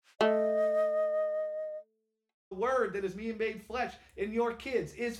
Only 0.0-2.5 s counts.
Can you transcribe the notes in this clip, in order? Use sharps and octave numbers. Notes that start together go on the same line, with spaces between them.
A3 D#5